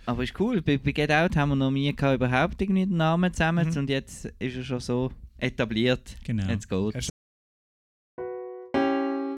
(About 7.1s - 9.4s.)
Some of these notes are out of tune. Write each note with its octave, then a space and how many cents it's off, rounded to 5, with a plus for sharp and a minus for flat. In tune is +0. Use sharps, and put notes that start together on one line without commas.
F#4 +0 B4 +0
C#4 -15 E4 -10 G4 +0